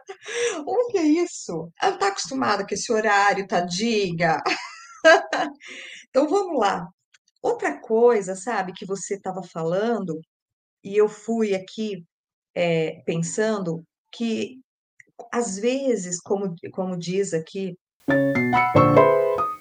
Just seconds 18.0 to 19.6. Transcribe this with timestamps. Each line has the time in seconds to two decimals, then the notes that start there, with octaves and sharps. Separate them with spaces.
18.08 C#3 C#5 A6
18.35 B2 C7
18.53 F#5 B5 E6 C#7
18.74 A#1 D3 C5 C#6 E6
18.96 G#4 B4 C5 E5 B5 C6
19.38 D#6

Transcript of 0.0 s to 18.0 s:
O que é isso? Ela tá acostumada com esse horário, tadinha. Então vamos lá. Outra coisa, sabe, que você estava falando, e eu fui aqui é, pensando que às vezes, como, como diz aqui